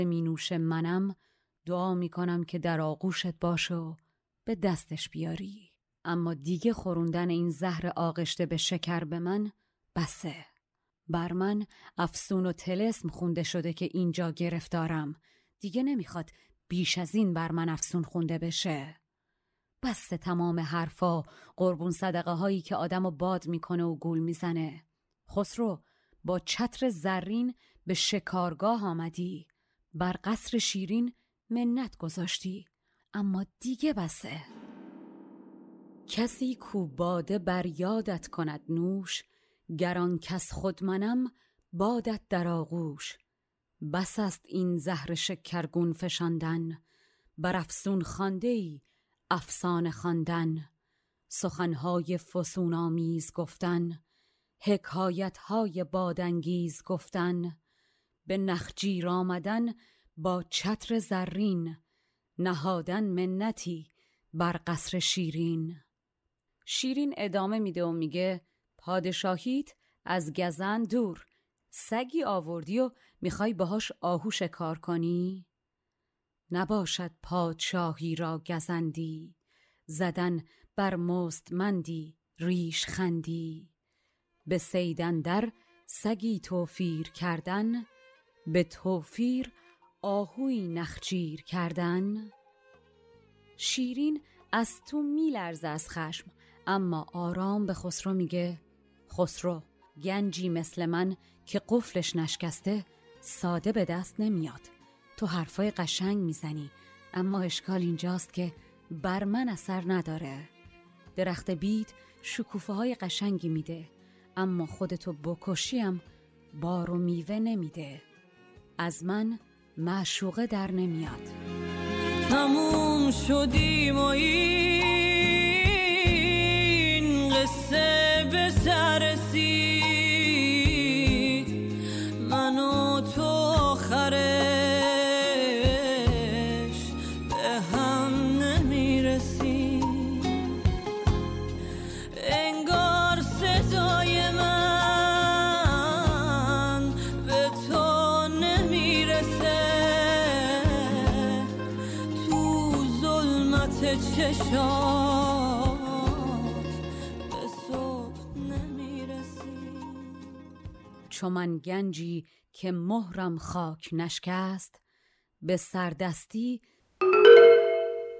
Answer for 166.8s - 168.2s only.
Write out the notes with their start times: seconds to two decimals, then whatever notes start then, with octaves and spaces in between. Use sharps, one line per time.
167.01 F#4
167.13 G#4
167.25 A#4
167.37 E5